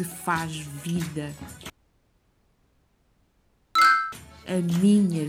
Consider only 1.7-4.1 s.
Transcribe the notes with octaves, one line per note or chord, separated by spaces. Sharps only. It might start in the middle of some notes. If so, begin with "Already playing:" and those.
E6 F#6 G6 C7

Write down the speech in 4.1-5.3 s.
a minha